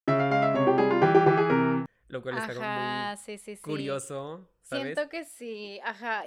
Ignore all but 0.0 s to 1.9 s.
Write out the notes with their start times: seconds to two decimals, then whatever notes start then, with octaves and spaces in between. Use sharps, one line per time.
0.08 C#3 E5
0.20 F5
0.31 G#3 F5
0.42 E5
0.54 C3 C#5
0.67 G4
0.78 G3 G#4
0.91 F4
1.02 E3 G4
1.15 G4
1.26 E3 G4
1.37 G#4
1.50 C3 A#4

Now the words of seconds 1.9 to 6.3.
lo cual está como muy sí, sí, sí. curioso, ¿sabes? Siento que sí, ajá.